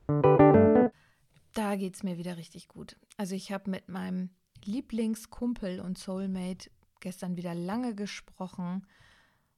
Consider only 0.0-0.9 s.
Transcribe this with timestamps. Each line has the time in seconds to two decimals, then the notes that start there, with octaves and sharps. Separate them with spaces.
0.09 D3
0.24 D3 G4 B4
0.39 D3 D4 G4
0.54 G2 A3 D4
0.75 B3